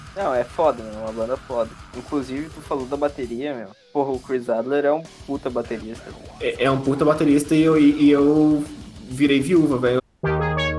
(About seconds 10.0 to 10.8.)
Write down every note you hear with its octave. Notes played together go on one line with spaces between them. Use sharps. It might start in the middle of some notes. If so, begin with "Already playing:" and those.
D#2 D#3 G4
G#4
C#5